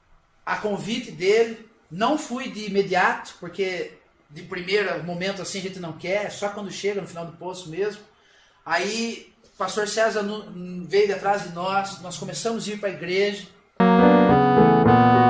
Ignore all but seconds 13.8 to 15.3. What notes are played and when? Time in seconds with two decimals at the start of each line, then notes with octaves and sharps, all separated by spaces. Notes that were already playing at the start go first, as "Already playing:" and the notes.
Already playing: F#3 A#3
13.99 B3 D4
14.28 C#3 B3
14.57 E3 A3
14.85 A#2 B3
15.15 F#4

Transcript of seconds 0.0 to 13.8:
a convite dele, não fui de imediato, porque de primeiro momento assim a gente não quer, só quando chega no final do poço mesmo. Aí o pastor César veio de atrás de nós, nós começamos a ir para a igreja,